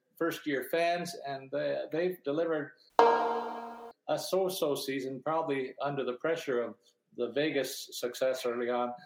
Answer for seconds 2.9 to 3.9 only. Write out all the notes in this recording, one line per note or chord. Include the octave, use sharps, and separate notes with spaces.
A#3